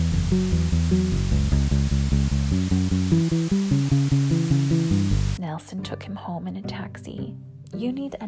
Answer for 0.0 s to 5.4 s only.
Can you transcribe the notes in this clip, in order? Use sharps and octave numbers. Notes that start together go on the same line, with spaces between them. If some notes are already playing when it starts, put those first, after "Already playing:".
Already playing: E2
F#1
F#3
E2
E2
F#3
F#1
C#2
C#2
C#2
C#2
C#2
C#2
F#2
F#2
F#2
E3
E3
G3
C#3
C#3
C#3
E3
C#3
E3
G2
G1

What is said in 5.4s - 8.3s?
Nelson took him home in a taxi. You need a